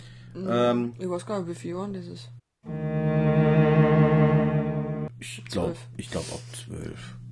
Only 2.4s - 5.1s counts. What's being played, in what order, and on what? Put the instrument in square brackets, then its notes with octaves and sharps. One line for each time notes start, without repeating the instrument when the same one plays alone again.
[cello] D2 D#3